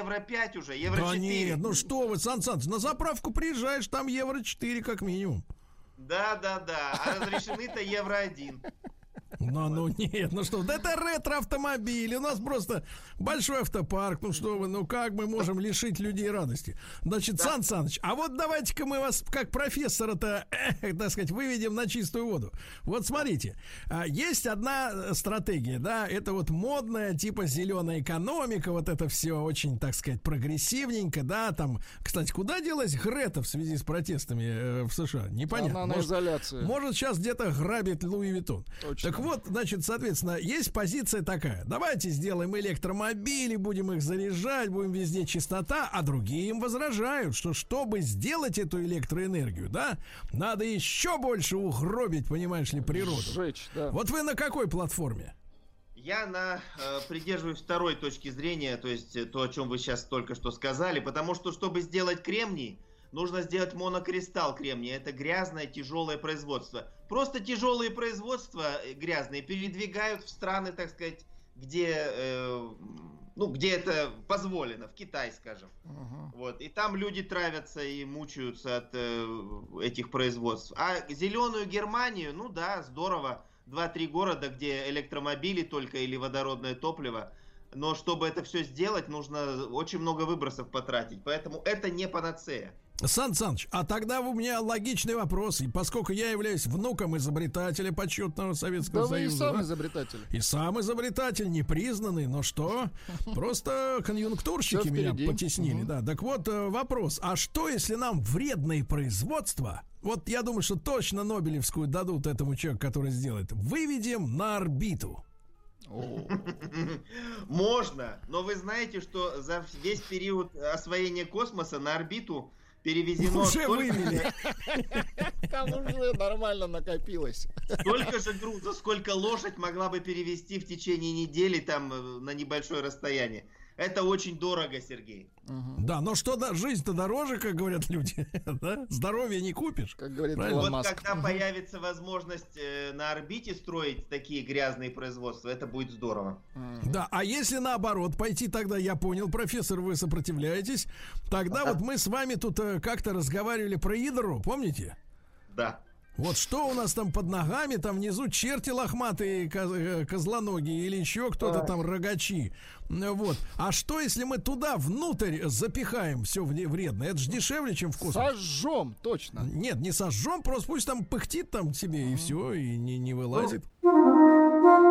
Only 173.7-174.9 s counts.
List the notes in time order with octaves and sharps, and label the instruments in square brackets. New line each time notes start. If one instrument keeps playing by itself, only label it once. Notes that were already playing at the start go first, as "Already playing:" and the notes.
[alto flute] F4
D#4
C4
D#4
F4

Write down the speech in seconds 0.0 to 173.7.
евро 5 уже, евро да 4. нет, ну что вы, Сан Саныч, на заправку приезжаешь, там евро 4 как минимум. Да, да, да. А разрешены-то евро 1. Ну, ну нет, ну что, да это ретро-автомобиль. У нас просто большой автопарк. Ну что вы, ну как мы можем лишить людей радости? Значит, да. Сан Саныч, а вот давайте-ка мы вас, как профессора-то, э, так сказать, выведем на чистую воду. Вот смотрите, а, есть одна стратегия, да, это вот модная, типа зеленая экономика, вот это все очень, так сказать, прогрессивненько, да, там, кстати, куда делась Грета в связи с протестами э, в США? Непонятно. Она на может, изоляции. Может, сейчас где-то грабит Louis Vuitton. Так вот, значит, соответственно, есть позиция такая. Давайте сделаем электромобили, будем их заряжать, будем везде чистота, а другие им возражают, что чтобы сделать эту электроэнергию, да, надо еще больше угробить, понимаешь ли, природу. Сжечь, да. Вот вы на какой платформе? Я на э, придерживаюсь второй точки зрения, то есть э, то, о чем вы сейчас только что сказали, потому что чтобы сделать кремний, нужно сделать монокристалл кремния. Это грязное, тяжелое производство. Просто тяжелые производства э, грязные передвигают в страны, так сказать, где, э, ну, где это позволено, в Китай, скажем. Uh-huh. Вот. И там люди травятся и мучаются от э, этих производств. А зеленую Германию, ну да, здорово. Два-три города, где электромобили только или водородное топливо. Но чтобы это все сделать, нужно очень много выбросов потратить. Поэтому это не панацея. Сан Саныч, а тогда у меня логичный вопрос. И поскольку я являюсь внуком изобретателя почетного Советского да Союза. Вы и сам да, изобретатель. И сам изобретатель, непризнанный, но что? Просто конъюнктурщики меня потеснили. Да, так вот э, вопрос. А что, если нам вредные производства, вот я думаю, что точно Нобелевскую дадут этому человеку, который сделает, выведем на орбиту? Можно, но вы знаете, что за весь период освоения космоса на орбиту перевезено уже вывели. Там уже нормально накопилось. Столько же груза, сколько лошадь могла бы перевести в течение недели там э, на небольшое расстояние. Это очень дорого, Сергей. Угу. Да, но что да, жизнь-то дороже, как говорят люди. да? Здоровье не купишь. Как говорит Вот Маск. когда угу. появится возможность э, на орбите строить такие грязные производства, это будет здорово. Угу. Да, а если наоборот пойти тогда, я понял, профессор, вы сопротивляетесь, тогда а вот мы с вами тут э, как-то разговаривали про ядро, помните? Да. Вот что у нас там под ногами, там внизу черти лохматые, коз- козлоногие или еще кто-то там рогачи. Вот. А что, если мы туда внутрь запихаем все вредное? Это же дешевле, чем в космос. Сожжем, точно. Нет, не сожжем, просто пусть там пыхтит там себе и все, и не, не вылазит.